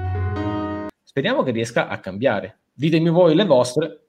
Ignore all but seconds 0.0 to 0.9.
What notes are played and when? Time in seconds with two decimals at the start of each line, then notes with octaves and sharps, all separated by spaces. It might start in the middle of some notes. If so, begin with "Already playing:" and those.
Already playing: F#2 F#4
0.15 G#3
0.27 A2
0.36 D#4